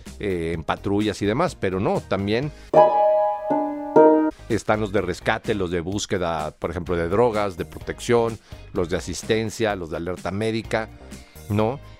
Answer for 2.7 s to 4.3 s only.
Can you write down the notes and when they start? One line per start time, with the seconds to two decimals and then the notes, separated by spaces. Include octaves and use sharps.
2.73 D5 D#5 G#5 B5
3.50 D4
3.96 D#4 A#4